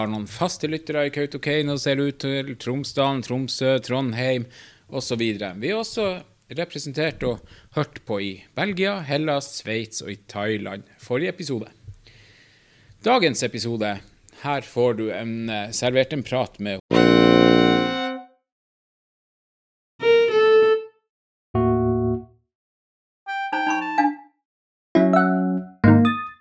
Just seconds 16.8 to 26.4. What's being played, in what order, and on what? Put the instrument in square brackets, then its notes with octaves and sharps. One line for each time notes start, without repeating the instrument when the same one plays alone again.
[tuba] A#1 [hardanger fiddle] C4 F#5
[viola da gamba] A#4
A4
[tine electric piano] D#2 A2 A#3 F#4 E5
[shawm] G5
[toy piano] D#4 C5 A#5 [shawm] G5
[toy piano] D#4 B5 C#6
[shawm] A5
[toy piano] D4 F5 G#5
[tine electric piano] F#3 C#4 [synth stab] E4
[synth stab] E5 F#5
[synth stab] G#2 D#3 [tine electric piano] A#3
[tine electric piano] D#6 [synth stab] A6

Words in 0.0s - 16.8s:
har noen faste lyttere i Kautokeino, ser det ut til, Tromsdalen, Tromsø, Trondheim osv. Vi er også representert og hørt på i Belgia, Hellas, Sveits og i Thailand. Forrige episode. Dagens episode, her får du en, eh, servert en prat med